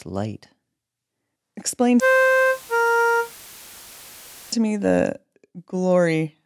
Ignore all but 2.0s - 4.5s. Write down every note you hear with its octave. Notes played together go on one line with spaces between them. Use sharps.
C5
A#4